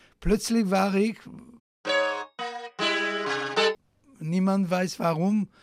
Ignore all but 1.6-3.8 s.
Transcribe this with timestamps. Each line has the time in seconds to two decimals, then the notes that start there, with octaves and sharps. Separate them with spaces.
1.85 G#2 C5 C#5
2.39 A#3
2.79 G3 G#3 E4
3.26 C3
3.56 G3 G#3 A4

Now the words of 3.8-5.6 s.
niemand weiß warum,